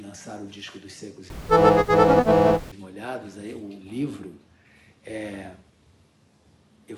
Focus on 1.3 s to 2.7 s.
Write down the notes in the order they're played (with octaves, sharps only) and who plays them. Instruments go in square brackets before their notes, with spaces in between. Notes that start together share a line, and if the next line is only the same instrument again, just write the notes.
[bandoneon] G#2 E3 A4
A4
G#4
G#2 E3 G#4
A4
C#4
B3
G#2 E3 A3
A3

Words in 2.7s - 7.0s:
e Molhados, aí, o livro, é, eu